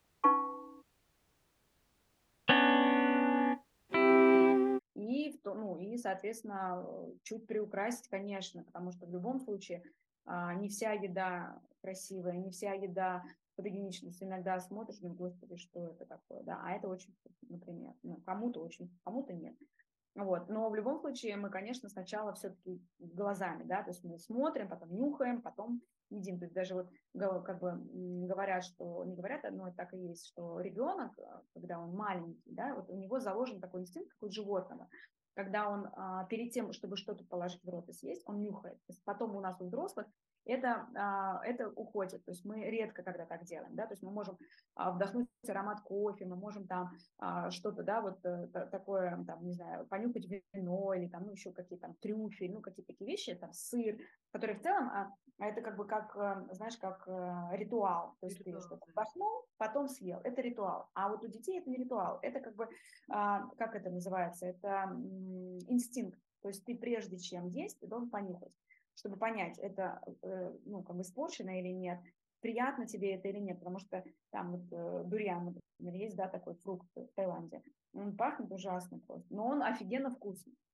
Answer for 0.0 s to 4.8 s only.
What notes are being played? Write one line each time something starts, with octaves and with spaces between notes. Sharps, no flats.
C#4 D#4 B4 F5 A5 C#6
B3 C#4 D4
C4 E4 G4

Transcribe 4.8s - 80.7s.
И, в то, ну, и, соответственно, чуть приукрасить, конечно, потому что в любом случае не вся еда красивая, не вся еда фотогеничная. Иногда смотришь, ну, господи, что это такое, да, а это очень, например, ну, кому-то очень, кому-то нет. Вот. Но в любом случае мы, конечно, сначала все-таки глазами, да, то есть мы смотрим, потом нюхаем, потом едим. То есть даже вот как бы говорят, что, не говорят, но так и есть, что ребенок, когда он маленький, да, вот у него заложен такой инстинкт, как у животного, когда он а, перед тем, чтобы что-то положить в рот и съесть, он нюхает. Потом у нас у взрослых это, а, это уходит. То есть мы редко когда так делаем, да, то есть мы можем а, вдохнуть аромат кофе, мы можем там а, что-то, да, вот э, такое, там, не знаю, понюхать вино или там, ну, еще какие-то там трюфель, ну, какие-то такие вещи, там, сыр, которые в целом, это как бы как, э, знаешь, как а, ритуал. То есть ритуал, ты что-то вдохнул, потом съел. Это ритуал. А вот у детей это не ритуал. Это как бы, как это называется, это инстинкт. То есть ты прежде чем есть, ты должен понюхать чтобы понять, это э, ну, как бы испорчено или нет, приятно тебе это или нет, потому что там вот э, дуриан, например, есть, да, такой фрукт в Таиланде, он пахнет ужасно просто, но он офигенно вкусный.